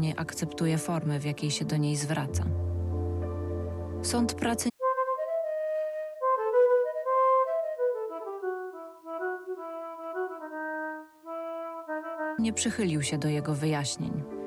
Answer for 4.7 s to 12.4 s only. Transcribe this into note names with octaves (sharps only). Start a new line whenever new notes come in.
C5
C5
C5
D#5
E5
D#5
C5
A4
B4
B4
D#5
D#5
C5
E5
D#5
B4
A4
E4
A4
G4
F#4
E4
E4
F#4
F#4
E4
E4
F#4
E4
D#4
D#4
E4
D#4
E4
D#4